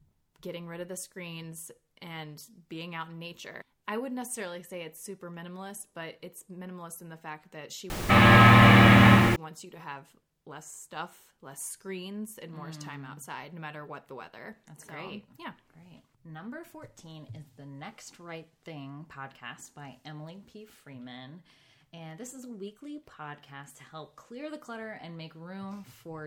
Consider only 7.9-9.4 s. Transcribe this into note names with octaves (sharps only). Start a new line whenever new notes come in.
G2 A#2